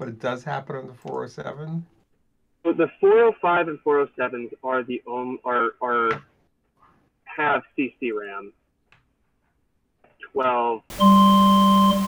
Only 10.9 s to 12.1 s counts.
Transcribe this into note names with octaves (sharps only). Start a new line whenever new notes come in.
G3 C6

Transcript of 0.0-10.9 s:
but it does happen on the 407? So the 405 and 407s are the um, are are have CC RAM. 12